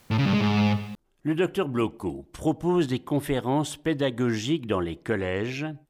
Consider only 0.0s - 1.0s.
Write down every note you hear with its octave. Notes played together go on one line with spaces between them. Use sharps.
A2
C#3
G2
G#3
G#2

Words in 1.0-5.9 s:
Le docteur Bloco propose des conférences pédagogiques dans les collèges,